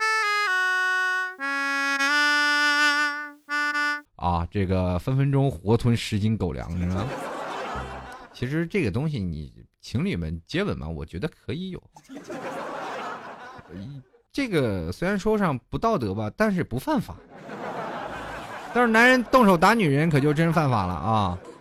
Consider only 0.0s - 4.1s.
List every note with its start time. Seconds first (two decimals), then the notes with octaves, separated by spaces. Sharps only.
0.01 A4
0.23 G#4
0.47 F#4
1.41 C#4
1.98 C#4
2.10 D4
3.50 D4
3.73 D4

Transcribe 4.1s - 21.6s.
啊，这个分分钟活吞十斤狗粮，你知道吗？其实这个东西，你情侣们接吻嘛，我觉得可以有。这个虽然说上不道德吧，但是不犯法。但是男人动手打女人，可就真犯法了啊！